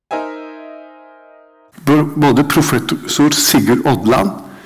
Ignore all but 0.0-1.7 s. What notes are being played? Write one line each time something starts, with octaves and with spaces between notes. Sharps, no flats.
D#4 A#4 C5 D#5 E5 G#5